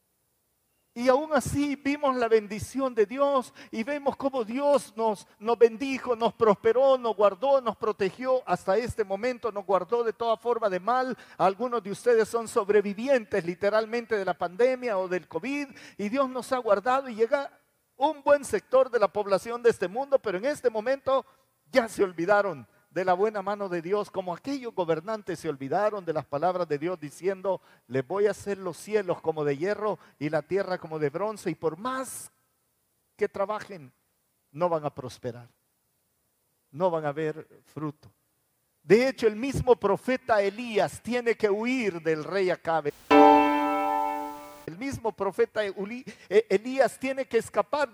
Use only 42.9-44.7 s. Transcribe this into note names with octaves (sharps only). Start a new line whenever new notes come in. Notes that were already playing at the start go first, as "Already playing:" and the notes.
D4 A4 G5 A5 B5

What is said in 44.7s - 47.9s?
El mismo profeta eh, Elías tiene que escapar.